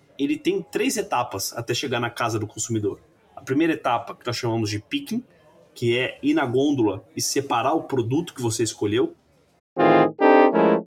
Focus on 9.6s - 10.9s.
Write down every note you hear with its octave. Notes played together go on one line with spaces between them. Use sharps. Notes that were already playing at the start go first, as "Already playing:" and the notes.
A2 D#3 E3 C4 F4 G#4
C4 D4 D#4 G4 A4
F3 G#3 A3 C#4 E4 A#4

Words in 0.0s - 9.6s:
ele tem três etapas até chegar na casa do consumidor. A primeira etapa, que nós chamamos de picking, que é ir na gôndola e separar o produto que você escolheu.